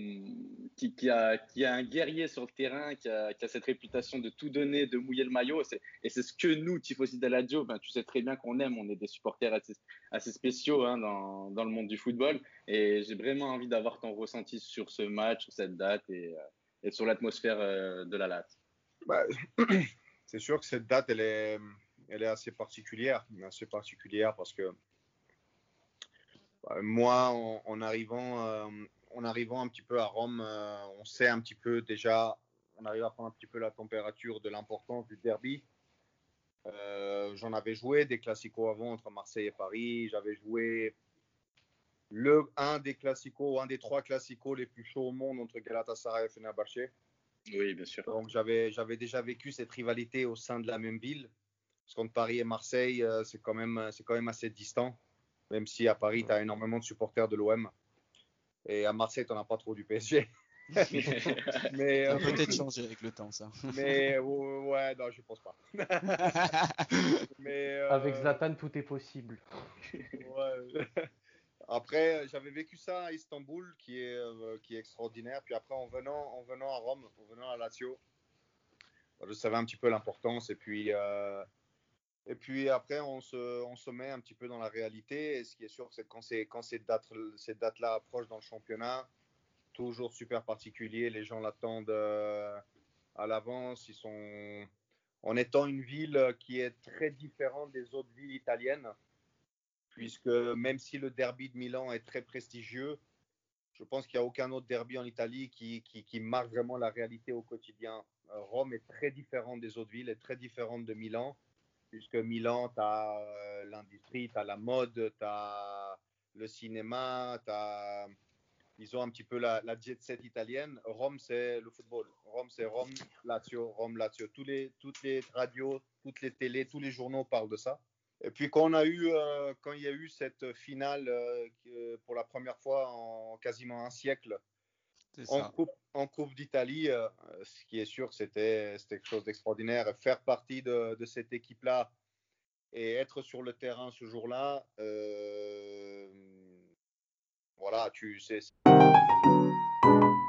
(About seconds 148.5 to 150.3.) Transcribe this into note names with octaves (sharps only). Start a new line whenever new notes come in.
C3 D#3 G3 C4 F#5
G5
G#5
A#5
D3 F#3 B3 A#5
B2 G#3 B3 D4 B5
B5